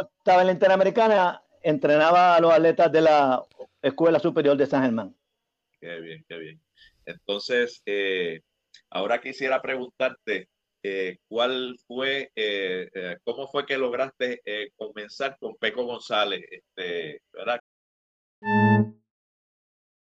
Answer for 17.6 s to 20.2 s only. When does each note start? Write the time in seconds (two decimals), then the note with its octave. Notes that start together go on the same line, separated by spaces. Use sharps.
18.44 A2 G#3 A5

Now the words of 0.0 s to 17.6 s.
estaba en la Interamericana, entrenaba a los atletas de la Escuela Superior de San Germán. Qué bien, qué bien. Entonces, eh, ahora quisiera preguntarte, eh, cuál fue, eh, cómo fue que lograste comenzar con Peco González, este, ¿verdad?